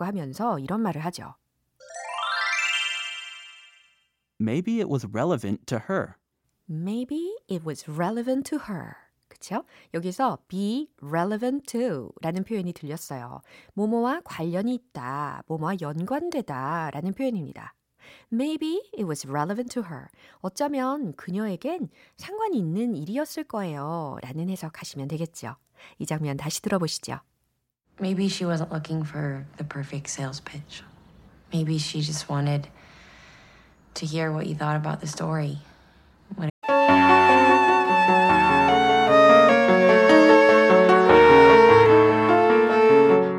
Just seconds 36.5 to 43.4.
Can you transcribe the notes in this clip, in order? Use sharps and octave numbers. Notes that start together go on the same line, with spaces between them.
C#4 A5
F#2
F#4
C4
F#4
F#4
F#3 A5
F#3
D#2
C#3
A3 F#5
A3
C#3 D#5
A#3
A#3 C#5
F#3
A3
D#4
A4
A3
F#3
F#4
D#2 A#4
C#3
A3
A2
D#4 A4
A3
F4
A#3
A3 A4
C#3
F#3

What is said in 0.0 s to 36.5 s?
하면서 이런 말을 하죠. Maybe it was relevant to her. Maybe it was relevant to her. 그쵸? 여기서 be relevant to 라는 표현이 들렸어요. 뭐뭐와 관련이 있다, 뭐뭐와 연관되다 라는 표현입니다. Maybe it was relevant to her. 어쩌면 그녀에겐 상관이 있는 일이었을 거예요. 라는 해석하시면 되겠죠. 이 장면 다시 들어보시죠. Maybe she wasn't looking for the perfect sales pitch. Maybe she just wanted to hear what you thought about the story, what